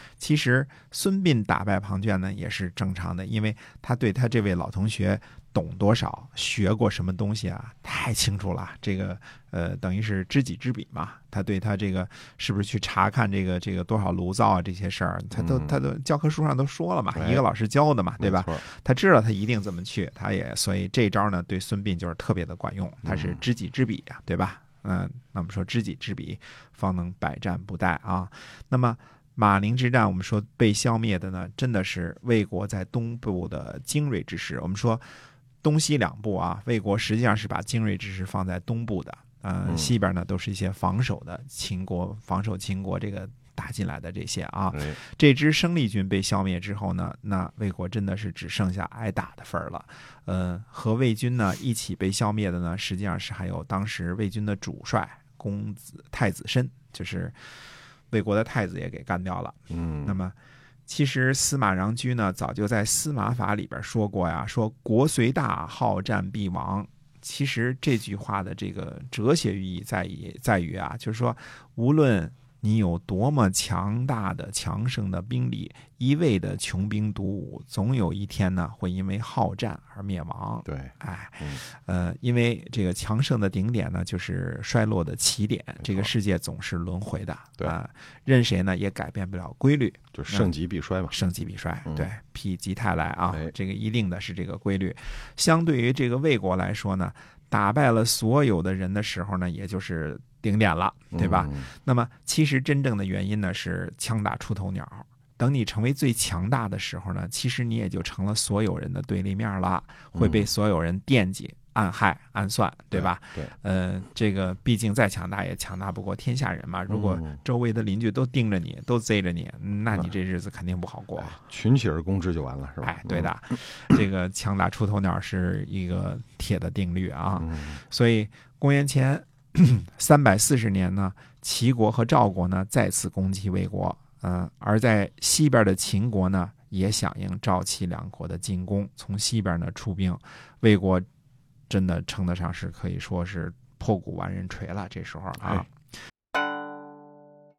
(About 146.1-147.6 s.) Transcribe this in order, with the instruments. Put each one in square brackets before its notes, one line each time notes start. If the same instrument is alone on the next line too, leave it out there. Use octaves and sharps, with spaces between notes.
[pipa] D3 G3 F#5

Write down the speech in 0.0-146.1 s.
其实孙膑打败庞涓呢也是正常的，因为他对他这位老同学。懂多少，学过什么东西啊？太清楚了。这个呃，等于是知己知彼嘛。他对他这个是不是去查看这个这个多少炉灶啊这些事儿，他都他都教科书上都说了嘛，一个老师教的嘛，对吧？他知道他一定怎么去，他也所以这招呢对孙膑就是特别的管用。他是知己知彼呀，对吧？嗯，那我们说知己知彼，方能百战不殆啊。那么马陵之战，我们说被消灭的呢，真的是魏国在东部的精锐之师。我们说。东西两部啊，魏国实际上是把精锐之师放在东部的，呃，西边呢都是一些防守的秦国防守秦国这个打进来的这些啊。这支生力军被消灭之后呢，那魏国真的是只剩下挨打的份儿了。呃，和魏军呢一起被消灭的呢，实际上是还有当时魏军的主帅公子太子申，就是魏国的太子也给干掉了。嗯，那么，其实司马穰苴呢，早就在《司马法》里边说过呀，说“国虽大，好战必亡”。其实这句话的这个哲学意义在于在于啊，就是说，无论你有多么强大的、强盛的兵力，一味的穷兵黩武，总有一天呢，会因为好战而灭亡。对，哎嗯，呃，因为这个强盛的顶点呢，就是衰落的起点。这个世界总是轮回的，对啊，任谁呢也改变不了规律。就是盛极必衰嘛。盛极必衰，嗯对，否极泰来啊哎，这个一定的是这个规律。相对于这个魏国来说呢，打败了所有的人的时候呢，也就是顶点了，对吧？嗯？那么其实真正的原因呢是枪打出头鸟。等你成为最强大的时候呢，其实你也就成了所有人的对立面了，会被所有人惦记、暗害、暗算，对吧？？对，嗯，这个毕竟再强大也强大不过天下人嘛。如果嗯周围的邻居都盯着你，都贼着你，那你这日子肯定不好过。群起而攻之就完了，是吧？哎，对的，这个枪打出头鸟是一个铁的定律啊。嗯。所以公元前三百四十年呢，齐国和赵国呢再次攻击魏国，嗯、而在西边的秦国呢也响应赵齐两国的进攻，从西边呢出兵，魏国真的称得上是可以说是破鼓万人锤了。这时候啊哎，